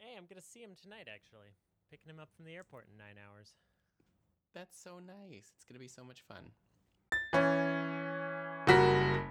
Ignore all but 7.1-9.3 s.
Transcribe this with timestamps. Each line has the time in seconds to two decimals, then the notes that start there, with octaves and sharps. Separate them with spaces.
7.12 A6
7.33 E3 C#4
8.67 F#1 G3 F#4 A#4 B6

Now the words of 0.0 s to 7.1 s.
Hey, I'm gonna see him tonight. Actually, picking him up from the airport in nine hours. That's so nice. It's going to be so much fun.